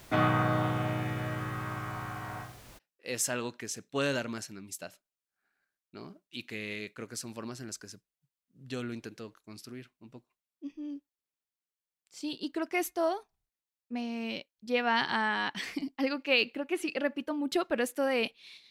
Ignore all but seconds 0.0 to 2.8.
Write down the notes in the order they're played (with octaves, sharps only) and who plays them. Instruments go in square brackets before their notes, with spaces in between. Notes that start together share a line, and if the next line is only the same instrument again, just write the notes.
[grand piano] B1 G#2 B2 D#3